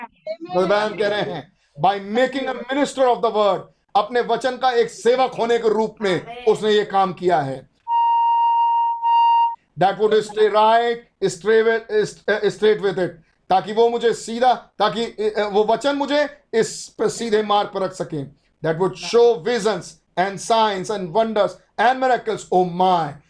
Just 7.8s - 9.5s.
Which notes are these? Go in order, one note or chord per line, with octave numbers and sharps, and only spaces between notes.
A#5
A#5